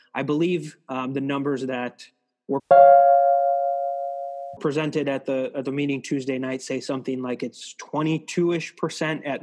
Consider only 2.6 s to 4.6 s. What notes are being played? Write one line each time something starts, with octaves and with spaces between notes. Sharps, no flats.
C#5 F5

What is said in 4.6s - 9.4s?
presented at the at the meeting tuesday night say something like it's 22ish percent at